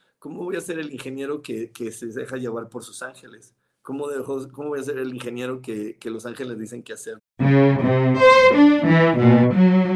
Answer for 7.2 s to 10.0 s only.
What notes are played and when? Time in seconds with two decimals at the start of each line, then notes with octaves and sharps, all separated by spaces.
7.41 C#3
7.82 C3
8.20 C5
8.53 D4
8.87 E3
9.17 B2
9.54 F#3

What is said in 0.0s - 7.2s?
¿Cómo voy a ser el ingeniero que, que, se deja llevar por sus ángeles? ¿Cómo, dejo, ¿Cómo voy a ser el ingeniero que, que, los ángeles dicen qué hacer?